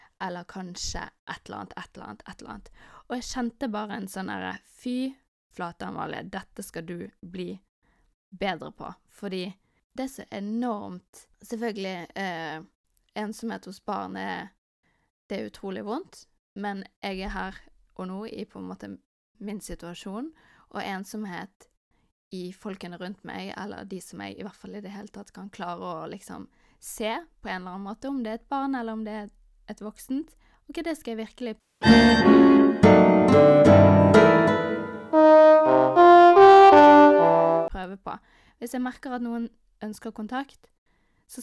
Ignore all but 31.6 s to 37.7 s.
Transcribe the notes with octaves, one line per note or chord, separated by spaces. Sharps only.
D2 A3 A#3 A5 G6 A#6
G#3 A3 C#4 F4 F#4 G#4
F#3 G3 A3 A#3 D#4
D3 C4
G2 B2 D#3 G3 C#4 E4
E3 A3 E4 G#4 A#4
B4
D#4
C3
F4
G4
D4
E3